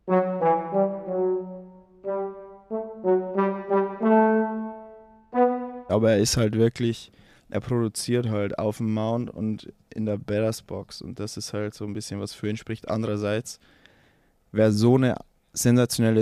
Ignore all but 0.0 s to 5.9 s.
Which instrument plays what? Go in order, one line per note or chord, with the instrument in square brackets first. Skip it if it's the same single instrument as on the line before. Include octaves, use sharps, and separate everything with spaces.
[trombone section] F#3
E3
G3
F#3
G3
A3
F#3
G3
G3
A3
B3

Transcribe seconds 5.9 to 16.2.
aber er ist halt wirklich, er produziert halt auf dem Mount und in der Batters Box und das ist halt so ein bisschen was für ihn spricht. Andererseits, wer so eine sensationelle